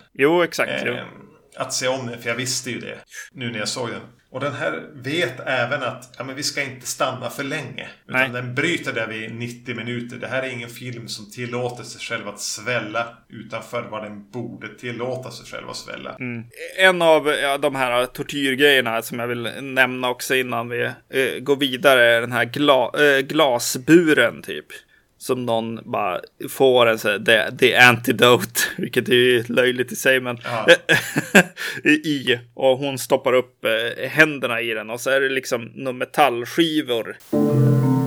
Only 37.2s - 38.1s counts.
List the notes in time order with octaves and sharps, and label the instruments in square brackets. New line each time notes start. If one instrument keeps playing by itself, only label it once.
[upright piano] D3 [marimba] A3
[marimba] C3
E3
C4